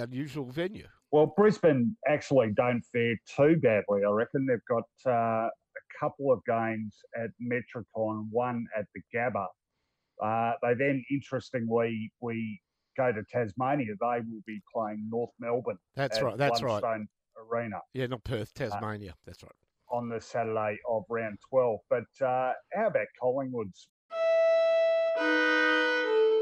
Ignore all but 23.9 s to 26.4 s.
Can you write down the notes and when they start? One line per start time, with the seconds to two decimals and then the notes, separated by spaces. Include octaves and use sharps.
24.12 E5
25.17 D#4 B4
26.05 A4